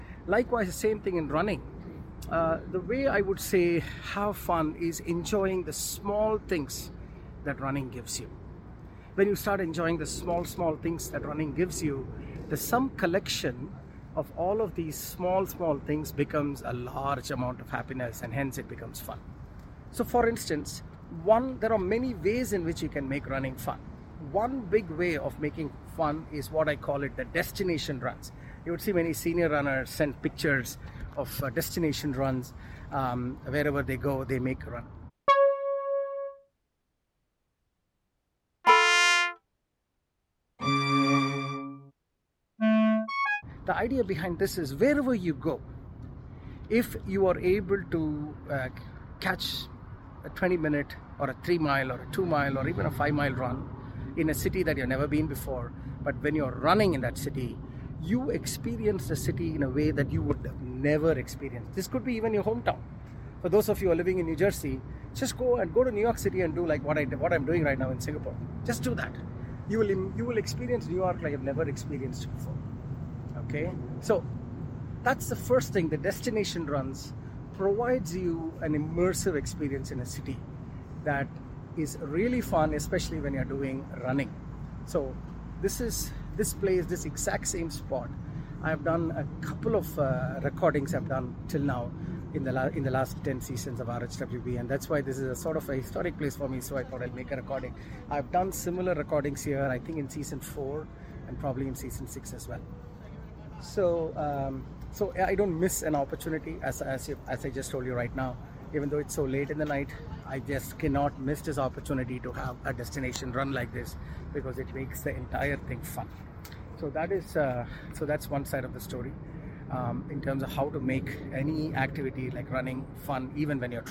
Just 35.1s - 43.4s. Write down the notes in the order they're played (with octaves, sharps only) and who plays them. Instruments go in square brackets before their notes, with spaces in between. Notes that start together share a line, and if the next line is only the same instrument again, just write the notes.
[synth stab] C#5
[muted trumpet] F4 [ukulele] A4 G5 B5
[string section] C#3 D6
[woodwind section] A3
C#6
G#5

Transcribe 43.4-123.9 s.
The idea behind this is wherever you go, if you are able to uh, catch a 20 minute or a 3 mile or a 2 mile or even a 5 mile run in a city that you've never been before, but when you're running in that city, you experience the city in a way that you would never experience. This could be even your hometown. For those of you who are living in New Jersey, just go and go to New York City and do like what I what I'm doing right now in Singapore. Just do that. You will you will experience New York like you've never experienced before. Okay, so that's the first thing. The destination runs provides you an immersive experience in a city that is really fun, especially when you're doing running. So this is this place, this exact same spot. I've done a couple of uh, recordings I've done till now in the la- in the last 10 seasons of RHWB and that's why this is a sort of a historic place for me so I thought I'll make a recording. I've done similar recordings here I think in season 4 and probably in season 6 as well. So um, so I don't miss an opportunity as as, as I just told you right now even though it's so late in the night i just cannot miss this opportunity to have a destination run like this because it makes the entire thing fun. So that is uh, so that's one side of the story um, in terms of how to make any activity like running fun even when you're